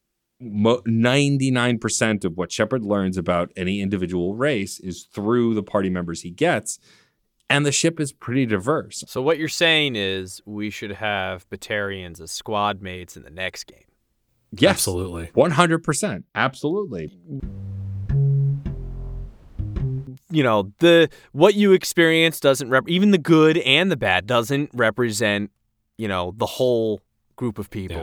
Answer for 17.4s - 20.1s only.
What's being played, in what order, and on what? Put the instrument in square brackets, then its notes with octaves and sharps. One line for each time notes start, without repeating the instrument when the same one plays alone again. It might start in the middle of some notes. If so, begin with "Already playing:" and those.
[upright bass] G2
C#3
F1
G#2
C3 C4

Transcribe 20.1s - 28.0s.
You know, the what you experience doesn't rep even the good and the bad doesn't represent, you know, the whole group of people yeah.